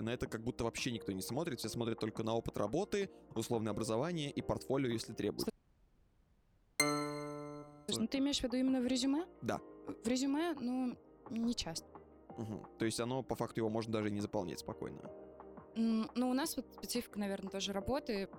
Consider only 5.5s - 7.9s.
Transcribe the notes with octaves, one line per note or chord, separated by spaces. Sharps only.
D3 C7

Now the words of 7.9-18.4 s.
Слушай, ну ты имеешь в виду именно в резюме? Да. В резюме, ну, не часто. Угу. То есть оно, по факту, его можно даже не заполнять спокойно. Ну, у нас вот специфика, наверное, тоже работы.